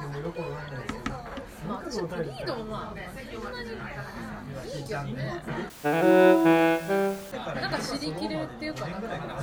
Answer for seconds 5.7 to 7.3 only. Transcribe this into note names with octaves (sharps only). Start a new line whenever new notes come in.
D3
E3
F#3 E4
E3
G3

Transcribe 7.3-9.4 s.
なんか尻切れっていうかなんか